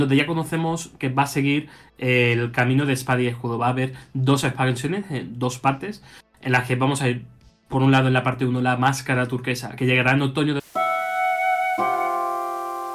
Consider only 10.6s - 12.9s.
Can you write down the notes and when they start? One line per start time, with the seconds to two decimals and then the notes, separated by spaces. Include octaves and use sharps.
10.75 E5 F#5
11.78 F4 G4 C5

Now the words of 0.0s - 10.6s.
donde ya conocemos que va a seguir el camino de espada y escudo. Va a haber dos expansiones, eh, dos partes, en las que vamos a ir por un lado en la parte 1 la máscara turquesa, que llegará en otoño de